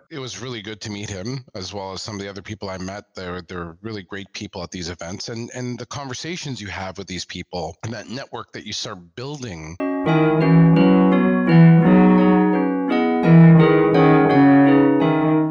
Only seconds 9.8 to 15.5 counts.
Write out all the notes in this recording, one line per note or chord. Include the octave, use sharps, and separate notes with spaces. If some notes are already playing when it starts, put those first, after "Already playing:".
Already playing: C#4 F#4 D#5
D#3 E4 A#4 E5 G#5
E3 C#4 F#4 B4
F#3 C#4 E4 B4
B3 F#4 C#5
E3 E4 B4 F#5
F#3 B3 D#4 G#4
D#4 G#4 C#5 F#5
C#4 F#4 B4
B3 E4 G#4 D#5 F#5
E3 E4 A#4 D#5 G#5
D#3 E4 G#4 B4
D#3 C#4 G#4 C#5 F#5
C#3 F#4 C#5 F#5
D#4 G#4 B4
D#3 D#4 A#4 E5 G#5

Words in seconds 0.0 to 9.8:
It was really good to meet him as well as some of the other people I met. They're they're really great people at these events, and and the conversations you have with these people and that network that you start building.